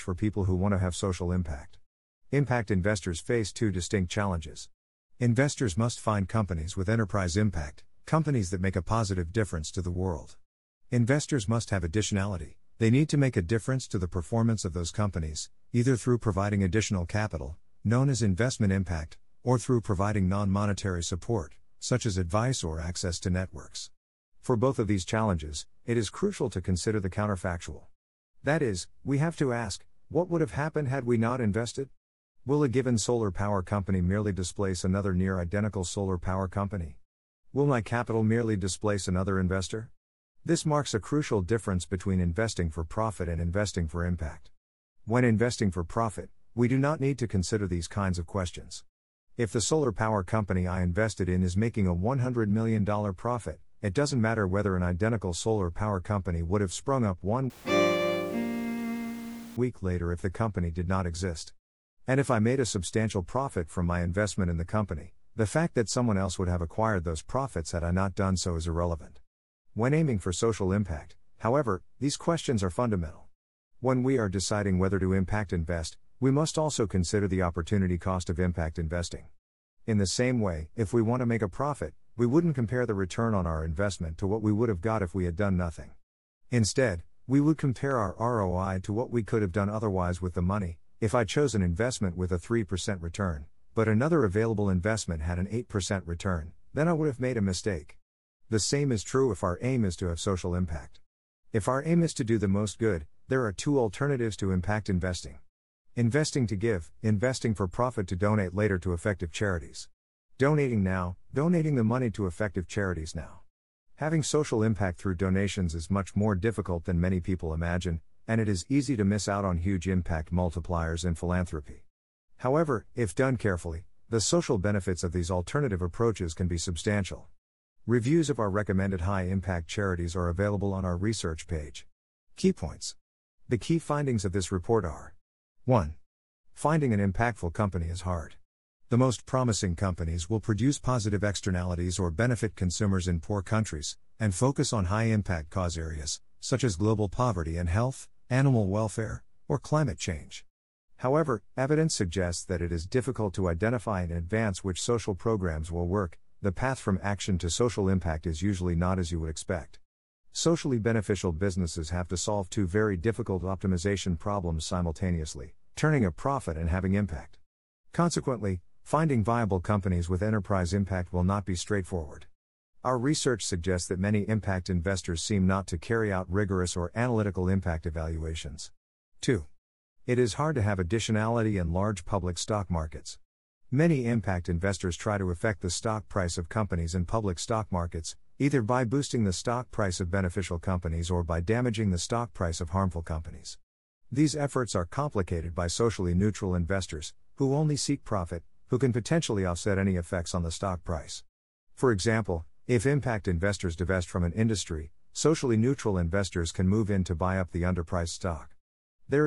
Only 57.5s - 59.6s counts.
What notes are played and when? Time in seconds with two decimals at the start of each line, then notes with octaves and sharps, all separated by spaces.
57.66 G2 F3 D5
58.32 A#3